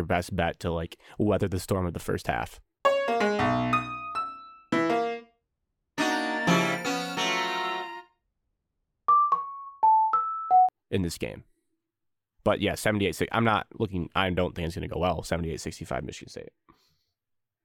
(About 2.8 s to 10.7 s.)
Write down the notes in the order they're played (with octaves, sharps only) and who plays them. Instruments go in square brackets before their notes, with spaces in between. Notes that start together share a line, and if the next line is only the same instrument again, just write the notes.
[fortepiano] C#5
A#3
G#3
B1
D#6
E6
E3
A#3
[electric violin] A#3 A6 [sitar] D4 D#4 F#4
[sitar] C#3 G3 E4 [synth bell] F3 F6 D7
[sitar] B3 C#4 [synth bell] F6 E7
[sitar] F#3 A3 [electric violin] F4 A#5
[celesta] D6
C#6
A5
E6
F#5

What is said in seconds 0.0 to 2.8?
best bet to like weather the storm of the first half